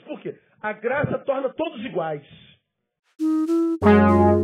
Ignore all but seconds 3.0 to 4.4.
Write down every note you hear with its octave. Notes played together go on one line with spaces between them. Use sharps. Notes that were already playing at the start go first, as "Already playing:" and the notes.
D#4
E4
F#2 G#3 G#4
F4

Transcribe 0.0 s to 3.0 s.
Por quê? A graça torna todos iguais.